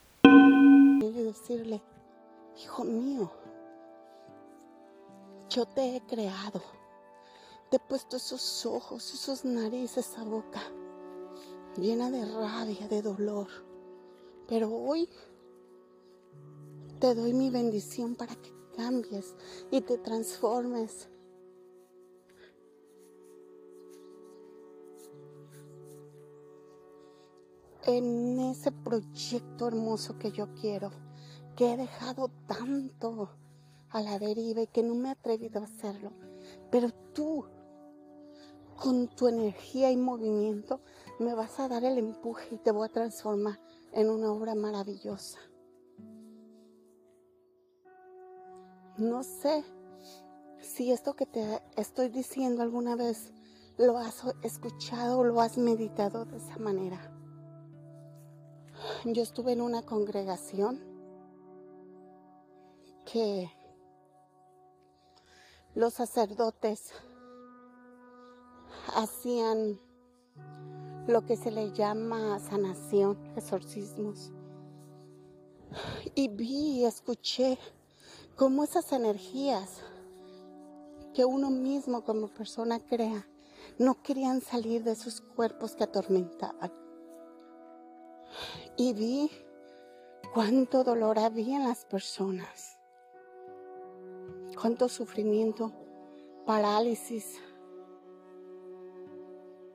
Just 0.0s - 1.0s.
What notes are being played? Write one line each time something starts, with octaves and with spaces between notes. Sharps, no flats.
C#4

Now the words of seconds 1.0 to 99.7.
él y decirle, hijo mío, yo te he creado. Te he puesto esos ojos, esos narices, esa boca llena de rabia, de dolor. Pero hoy te doy mi bendición para que cambies y te transformes. En ese proyecto hermoso que yo quiero, que he dejado tanto a la deriva y que no me he atrevido a hacerlo. Pero tú, con tu energía y movimiento, me vas a dar el empuje y te voy a transformar en una obra maravillosa. No sé si esto que te estoy diciendo alguna vez lo has escuchado o lo has meditado de esa manera. Yo estuve en una congregación que los sacerdotes hacían lo que se le llama sanación, exorcismos. Y vi y escuché cómo esas energías que uno mismo como persona crea no querían salir de sus cuerpos que atormentaban. Y vi cuánto dolor había en las personas cuánto sufrimiento, parálisis,